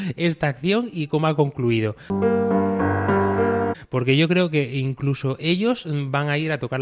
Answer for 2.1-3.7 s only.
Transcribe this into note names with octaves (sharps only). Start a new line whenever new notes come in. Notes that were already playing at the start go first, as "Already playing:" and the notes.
Already playing: G1 G3
A#3
G2
G1
G3
A#3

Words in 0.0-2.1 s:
esta acción y cómo ha concluido.